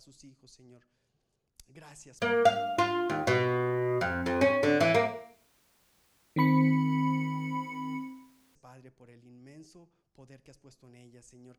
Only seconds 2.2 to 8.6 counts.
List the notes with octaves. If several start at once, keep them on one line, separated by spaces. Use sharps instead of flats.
A#3
F5
F4
D#2
B2
F2
F2
C#4
D3
E3
A#3
D#3 C4 B5 C#7